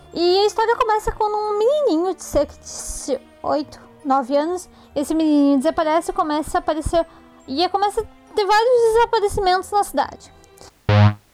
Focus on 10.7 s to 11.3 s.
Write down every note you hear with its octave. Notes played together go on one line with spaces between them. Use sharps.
G#2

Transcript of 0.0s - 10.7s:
E a história começa com um menininho de cerca de 8, 9 anos. Esse menininho desaparece, começa a aparecer. E começa a ter vários desaparecimentos na cidade.